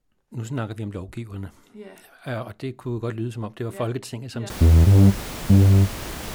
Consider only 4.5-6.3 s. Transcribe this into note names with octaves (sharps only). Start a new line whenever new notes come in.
E2
G2
G2